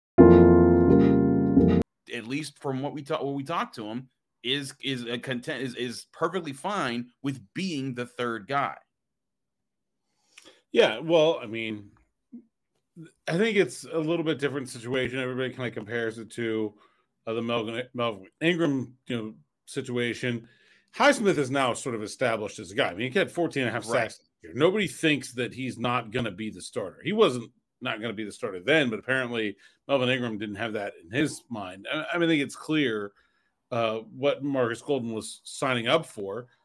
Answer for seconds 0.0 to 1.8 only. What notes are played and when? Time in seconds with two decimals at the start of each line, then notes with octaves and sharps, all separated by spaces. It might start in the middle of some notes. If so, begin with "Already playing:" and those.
0.18 F2 E3 A#3 F4
0.88 C#3 G3 A#3
1.57 F2 E3 G3 A#3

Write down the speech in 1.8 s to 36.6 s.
at least from what we talk when we talked to him, is is a content is is perfectly fine with being the third guy. Yeah, well, I mean, I think it's a little bit different situation. Everybody kind of compares it to uh, the Melvin, Melvin Ingram, you know, situation. Highsmith is now sort of established as a guy. I mean, he had 14 and a half right. sacks. Nobody thinks that he's not going to be the starter. He wasn't not going to be the starter then, but apparently Melvin Ingram didn't have that in his mind. I, I mean, I think it's clear– uh, what Markus Golden was signing up for.